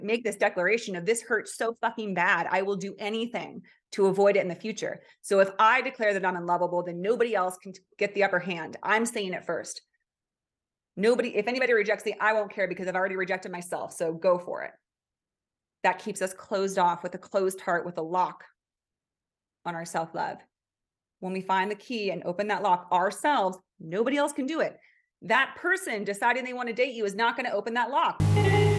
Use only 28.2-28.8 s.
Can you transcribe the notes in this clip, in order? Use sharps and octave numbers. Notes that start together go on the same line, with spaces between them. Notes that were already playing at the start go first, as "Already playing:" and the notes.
Already playing: G#2 D#3
G#4
G4
G#4